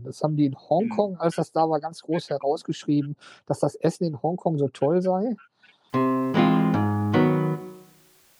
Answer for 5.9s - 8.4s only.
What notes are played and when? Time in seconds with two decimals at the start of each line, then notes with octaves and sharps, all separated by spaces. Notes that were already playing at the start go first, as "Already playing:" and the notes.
5.94 C3
6.34 E3 G#3 C4 F4
6.74 G#2
7.13 D#3 F#3 B3